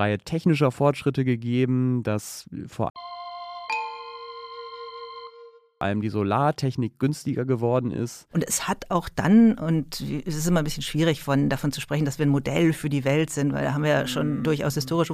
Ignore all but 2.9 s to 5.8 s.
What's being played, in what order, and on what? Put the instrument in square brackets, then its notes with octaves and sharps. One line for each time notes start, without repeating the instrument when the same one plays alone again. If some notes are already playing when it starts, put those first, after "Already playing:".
[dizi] F5 [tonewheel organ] C6
[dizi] A#4 [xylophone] A5 D#7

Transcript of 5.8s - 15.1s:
allem die Solartechnik günstiger geworden ist. Und es hat auch dann, und es ist immer ein bisschen schwierig von, davon zu sprechen, dass wir ein Modell für die Welt sind, weil da haben wir ja schon mhm. durchaus historische